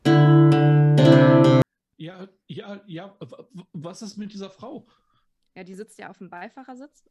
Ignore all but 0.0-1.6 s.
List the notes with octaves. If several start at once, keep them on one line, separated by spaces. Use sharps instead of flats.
D3 E4
D3
C3 D4
E4
D4
C3